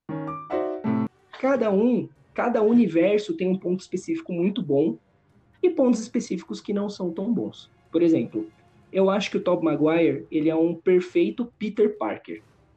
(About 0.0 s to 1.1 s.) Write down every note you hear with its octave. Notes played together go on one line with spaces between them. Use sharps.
D#3 C#4
D6
D#4 F#4 C5 D5 E5 F#5
A2 C3 A3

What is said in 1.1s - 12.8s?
cada um, cada universo tem um ponto específico muito bom e pontos específicos que não são tão bons. Por exemplo, eu acho que o Tobey Maguire ele é um perfeito Peter Parker.